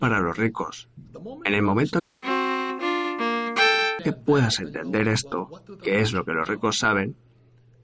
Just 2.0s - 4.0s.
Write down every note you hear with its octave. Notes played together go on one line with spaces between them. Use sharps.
C4 F#4
D4 F4
A#3
A4 G5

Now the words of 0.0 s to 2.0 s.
para los ricos. En el momento